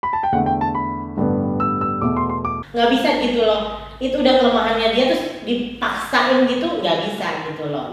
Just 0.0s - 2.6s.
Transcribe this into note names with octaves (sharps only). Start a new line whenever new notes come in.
B5
A5
G5
E2 D3 A3 F#5
G5
A5
B5
A1 G2 D3 G3 B3
E6
E6
E2 B2 A3 D6
C6
C6
D6